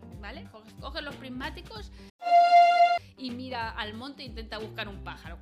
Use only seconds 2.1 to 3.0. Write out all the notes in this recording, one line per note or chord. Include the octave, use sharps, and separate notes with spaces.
F5